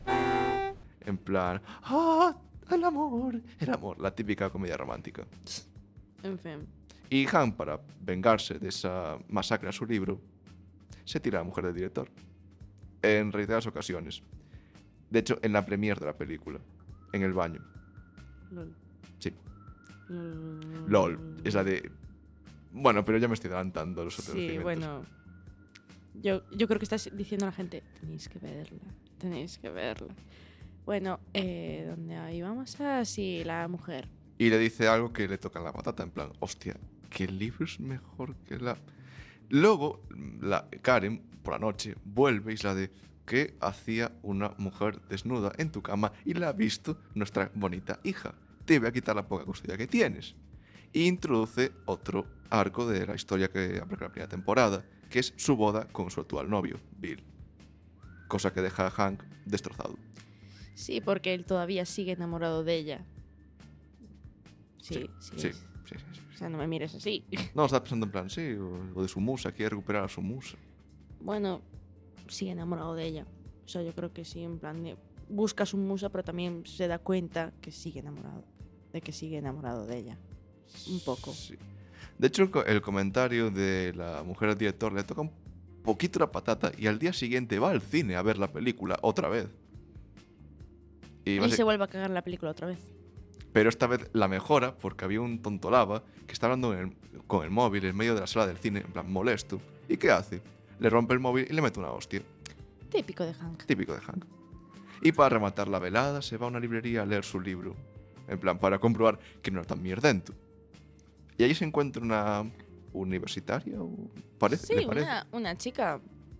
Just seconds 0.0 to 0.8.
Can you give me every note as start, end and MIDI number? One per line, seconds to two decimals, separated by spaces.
0.07 0.53 41
0.07 0.53 47
0.07 0.68 67